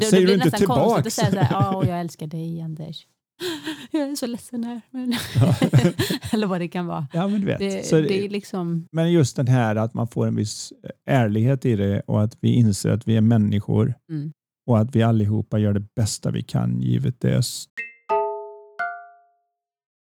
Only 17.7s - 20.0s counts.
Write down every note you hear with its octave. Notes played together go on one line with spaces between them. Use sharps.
A#6 C7 E7
G#4 E5 A5 D#6
F5 D6 F6 F#6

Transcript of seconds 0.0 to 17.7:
Det, säger det blir du inte tillbaka? att säga så här, ja, jag älskar dig Anders. Jag är så ledsen här. Men ja. eller vad det kan vara. Ja, men, du vet. Det, så det är liksom... men just den här att man får en viss ärlighet i det och att vi inser att vi är människor mm. Och att vi allihopa gör det bästa vi kan givet det